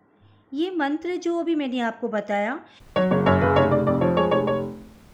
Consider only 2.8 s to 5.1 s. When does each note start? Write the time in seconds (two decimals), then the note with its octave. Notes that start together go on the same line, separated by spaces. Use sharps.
2.96 F#3 C#5
3.11 F#1 C#5
3.26 F#2 C#5
3.41 C#3 B4
3.56 F1 C#5
3.71 F1 D5
3.87 F2 D5
4.01 F3 C#5
4.17 G#3 C#5
4.31 F1 C#5
4.47 C#5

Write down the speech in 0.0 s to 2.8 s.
ये मंत्र जो अभी मैंने आपको बताया,